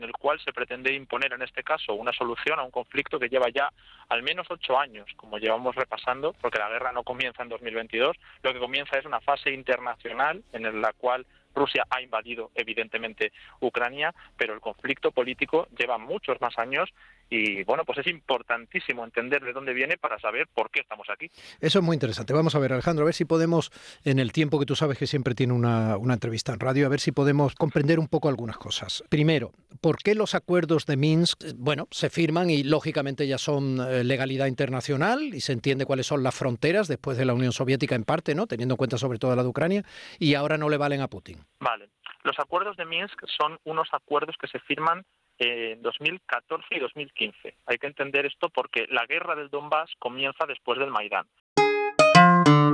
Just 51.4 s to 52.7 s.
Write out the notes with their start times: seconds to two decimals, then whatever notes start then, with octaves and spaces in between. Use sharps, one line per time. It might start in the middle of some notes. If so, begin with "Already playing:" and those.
51.57 G#4
51.99 D#5
52.15 F3
52.46 D3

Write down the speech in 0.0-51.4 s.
el cual se pretende imponer, en este caso, una solución a un conflicto que lleva ya al menos ocho años, como llevamos repasando, porque la guerra no comienza en 2022, lo que comienza es una fase internacional en la cual Rusia ha invadido evidentemente Ucrania, pero el conflicto político lleva muchos más años y bueno, pues es importantísimo entender de dónde viene para saber por qué estamos aquí. Eso es muy interesante. Vamos a ver, Alejandro, a ver si podemos, en el tiempo que tú sabes que siempre tiene una, una entrevista en radio, a ver si podemos comprender un poco algunas cosas. Primero, ¿por qué los acuerdos de Minsk, eh, bueno, se firman y lógicamente ya son eh, legalidad internacional y se entiende cuáles son las fronteras después de la Unión Soviética en parte, ¿no? Teniendo en cuenta sobre todo la de Ucrania, y ahora no le valen a Putin? Vale. Los acuerdos de Minsk son unos acuerdos que se firman en 2014 y 2015. Hay que entender esto porque la guerra del Donbass comienza después del Maidán.